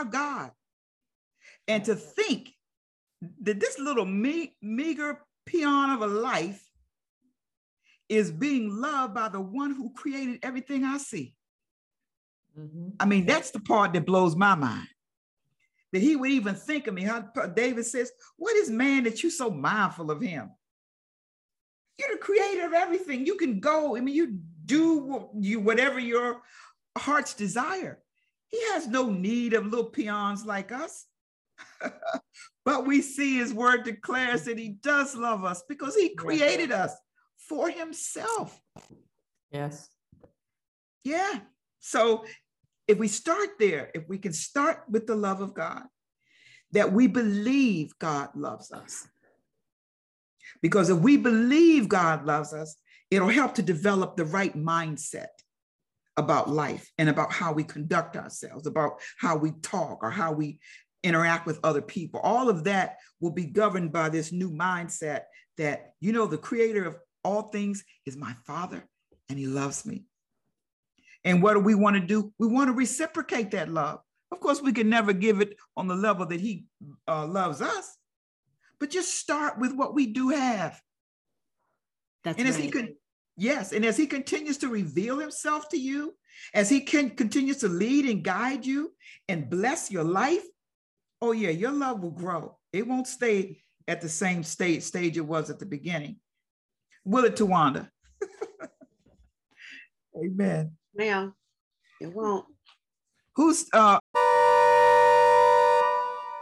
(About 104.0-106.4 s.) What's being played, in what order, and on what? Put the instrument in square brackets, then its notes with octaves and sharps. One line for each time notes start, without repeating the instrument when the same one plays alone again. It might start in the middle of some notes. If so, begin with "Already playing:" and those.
[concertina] B4 D5 A#5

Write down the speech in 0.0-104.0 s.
God. And to think that this little me- meager peon of a life is being loved by the one who created everything I see. Mm-hmm. I mean, that's the part that blows my mind. That he would even think of me. How David says, What is man that you're so mindful of him? You're the creator of everything. You can go, I mean, you do you whatever your heart's desire. He has no need of little peons like us. but we see his word declares that he does love us because he created us for himself. Yes. Yeah. So if we start there, if we can start with the love of God, that we believe God loves us. Because if we believe God loves us, it'll help to develop the right mindset about life and about how we conduct ourselves, about how we talk or how we interact with other people. All of that will be governed by this new mindset that, you know, the creator of all things is my father and he loves me. And what do we want to do? We want to reciprocate that love. Of course, we can never give it on the level that he uh, loves us, but just start with what we do have. That's and as right. he can, yes, and as he continues to reveal himself to you, as he can continues to lead and guide you and bless your life, oh yeah, your love will grow. It won't stay at the same state stage it was at the beginning. Will it, Tawanda? Amen. Now, it won't. Who's uh,